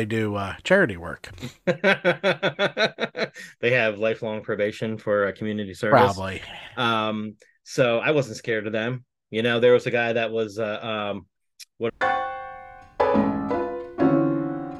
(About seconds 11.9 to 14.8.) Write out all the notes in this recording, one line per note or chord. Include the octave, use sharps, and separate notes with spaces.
C5 F#5 G5 C#6 F#6 A6
G#4 A4 B4 C#5 D5 G#5
A1 G#3
F4 B4
D3 E3 C4 C#4 F4 F#4